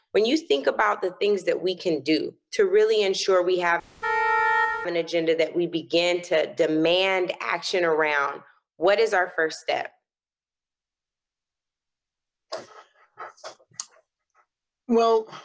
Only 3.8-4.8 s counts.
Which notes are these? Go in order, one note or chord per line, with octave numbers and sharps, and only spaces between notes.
A4 A#4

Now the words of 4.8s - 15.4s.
an agenda that we begin to demand action around, what is our first step? Well,